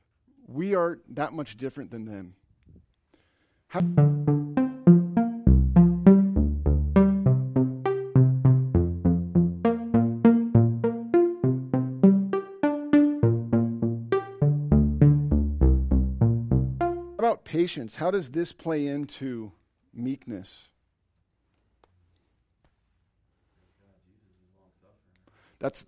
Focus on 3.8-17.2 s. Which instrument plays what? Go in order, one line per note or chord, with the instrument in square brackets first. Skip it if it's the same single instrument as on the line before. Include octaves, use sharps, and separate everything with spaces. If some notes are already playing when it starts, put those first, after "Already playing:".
Already playing: [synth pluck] F3
D3
D3
C4
F3
A#3
C2
F3
G3
D2
D2
G3
C3
C3
G4
C3
C3
F2
F2
F2
A#3
A#2
A#3
A#2
A#3
F4
C3
C3
G3
G4
D4
D4
A#2
A#2
A#2
G4
D3
D2
D3
D2
C2
C2
A#2
C2
F4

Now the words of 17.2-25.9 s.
about patience? How does this play into meekness? That's